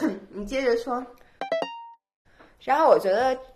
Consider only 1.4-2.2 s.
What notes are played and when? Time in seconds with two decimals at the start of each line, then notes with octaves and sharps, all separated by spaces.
1.41 G5
1.52 E5
1.62 A#5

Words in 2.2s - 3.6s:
然后我觉得